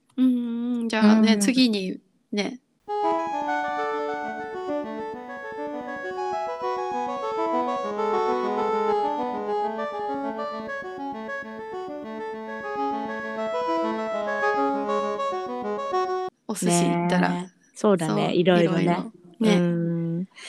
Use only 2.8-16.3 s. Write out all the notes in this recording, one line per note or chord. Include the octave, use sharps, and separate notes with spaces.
G#4
E4
G#5
D4
F#5
D5
A4
D4
F#5
A3
A4
F#4
D4
A3
A4
B3
C#5
A4
D4
B3
C#5
F#4
G#5
E5
B4
F#4
G#5
B3
C#5
A4
E4
B3
C#5
G#3
A4
F#4
B3
G#3
A4
G#3
G#4
D4
B3
G#3
G#4
A3
D5
G#4
C#4
A3
D5
A3
C#5
F#4
C#4
A3
C#5
A3
A4
F#4
D4
A3
A4
A3
C#5
G#4
C#4
A3
C#5
A3
E5
B4
E4
A3
E5
G#3
C#5
G#4
C#4
G#3
C#5
G#3
C#5
F#4
B3
G#3
C#5
F#4
F#4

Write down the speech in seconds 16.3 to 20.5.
お寿司行ったら、ねそうだね。いろいろね。ね。うん。